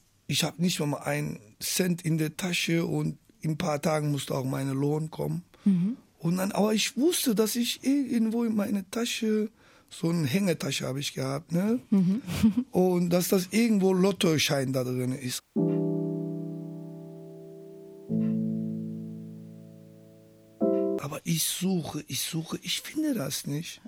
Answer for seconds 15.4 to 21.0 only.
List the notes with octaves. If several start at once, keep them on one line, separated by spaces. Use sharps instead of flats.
E3 G3 D4
A2 E3 A3
G3 E4 C5 E5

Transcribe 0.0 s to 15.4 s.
ich habe nicht mal einen Cent in der Tasche und in ein paar Tagen musste auch meine Lohn kommen. Mhm. Und dann, aber ich wusste, dass ich irgendwo in meine Tasche so eine Hängetasche habe ich gehabt, ne? Mhm. Und dass das irgendwo Lottoschein da drin ist.